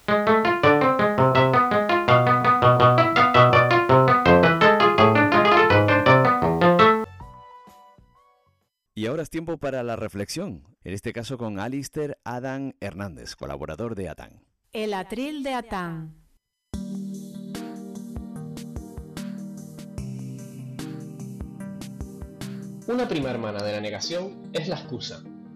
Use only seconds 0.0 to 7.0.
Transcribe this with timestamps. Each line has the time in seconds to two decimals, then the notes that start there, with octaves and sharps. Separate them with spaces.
0.08 G#3
0.27 A3
0.45 F4
0.63 D3 D5
0.81 C4
0.99 G#3
1.18 C3
1.35 C3 E5
1.54 B3
1.71 G#3
1.89 F4
2.08 B2 F5
2.27 B3
2.45 B3
2.62 B2
2.80 B2
2.98 E4
3.16 B3 F5
3.34 B2 E5
3.53 B2 D5
3.71 F4
3.89 C3
4.08 B3
4.26 F2 C5
4.43 E3 B4
4.61 G#3 A4
4.80 F4 G#4
4.98 A2 G#4
5.15 D4
5.32 G#3 F4
5.45 G#4
5.52 F4
5.57 A4
5.70 G#2 B4
5.88 D4 C5
6.06 C3 D5
6.25 B3
6.42 E2
6.61 F3
6.79 A3 E5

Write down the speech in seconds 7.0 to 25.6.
Y ahora es tiempo para la reflexión, en este caso con Alister Adán Hernández, colaborador de ATAN. El atril de Atán. Una prima hermana de la negación es la excusa.